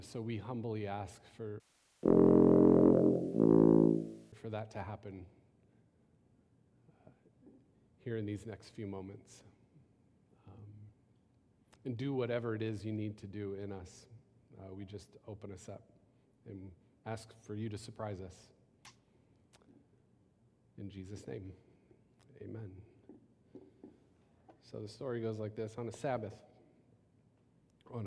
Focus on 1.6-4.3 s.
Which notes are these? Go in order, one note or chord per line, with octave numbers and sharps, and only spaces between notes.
F1
A1